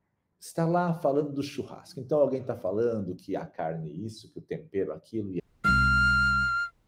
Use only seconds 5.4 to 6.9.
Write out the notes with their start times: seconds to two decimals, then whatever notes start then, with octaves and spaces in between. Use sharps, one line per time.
5.64 B1 G3 F6